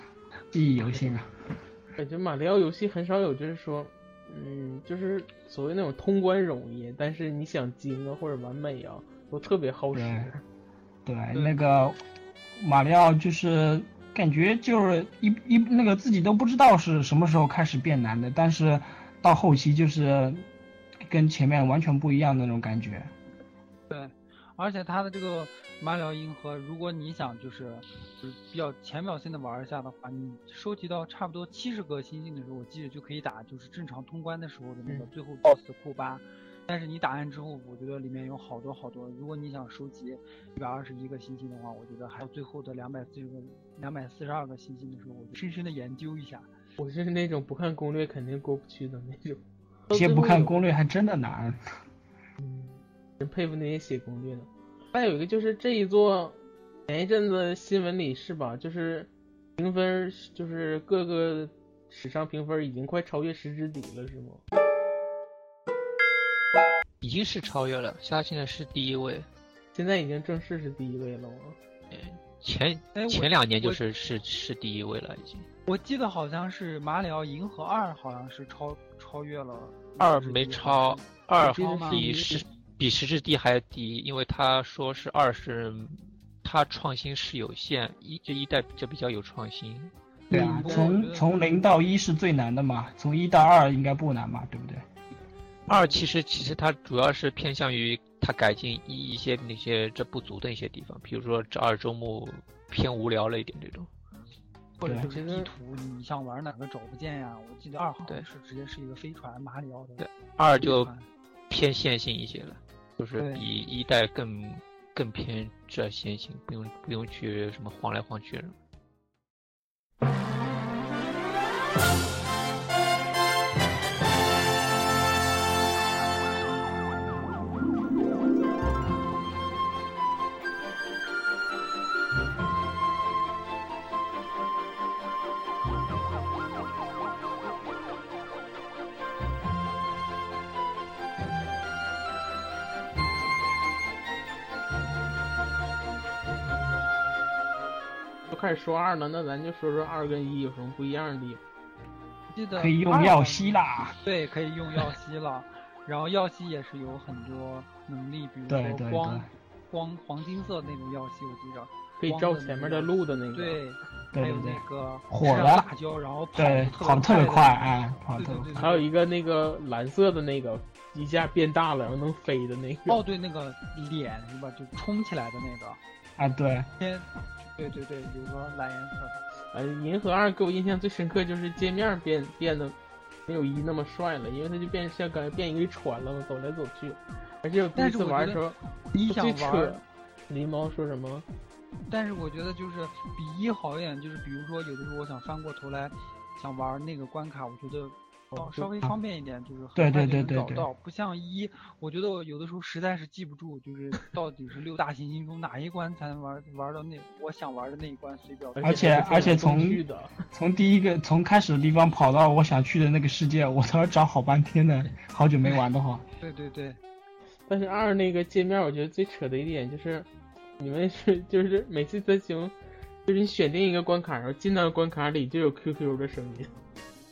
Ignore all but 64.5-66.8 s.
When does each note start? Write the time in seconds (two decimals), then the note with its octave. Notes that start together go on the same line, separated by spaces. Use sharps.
64.52 G#4 A4 D5
65.67 A#4 B4
65.99 F6 G#6 C7
66.54 B4 E5 G#5